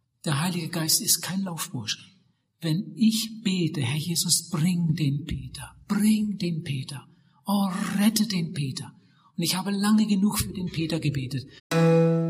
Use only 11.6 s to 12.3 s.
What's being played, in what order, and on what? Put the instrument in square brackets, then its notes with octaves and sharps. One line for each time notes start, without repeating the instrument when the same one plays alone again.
[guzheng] E3